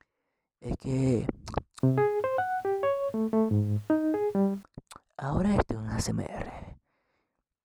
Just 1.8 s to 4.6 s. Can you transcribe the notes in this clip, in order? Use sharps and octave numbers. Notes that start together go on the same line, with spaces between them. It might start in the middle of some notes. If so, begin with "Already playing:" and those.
C3
G#4
C5
F#5
G4
C#5
A3
A3
G#2
D#4
G#4
G3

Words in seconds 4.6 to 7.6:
Ahora estoy en ASMR.